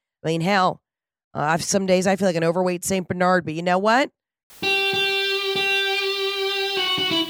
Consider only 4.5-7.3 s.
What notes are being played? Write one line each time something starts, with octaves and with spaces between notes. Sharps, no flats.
G4
G4
G4
F#4
F#4
E4